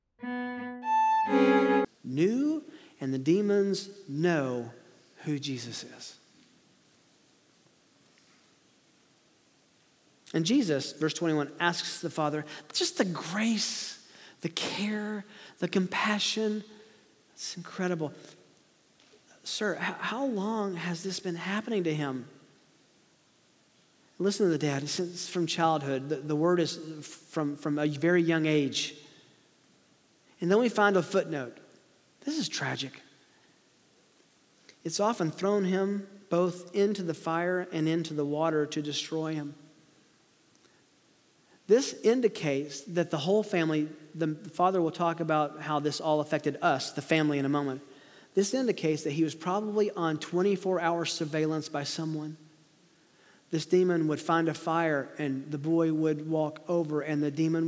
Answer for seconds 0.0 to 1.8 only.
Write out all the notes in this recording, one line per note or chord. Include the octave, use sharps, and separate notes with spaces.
B3
A5
G3 C4 C#4 G#4 B4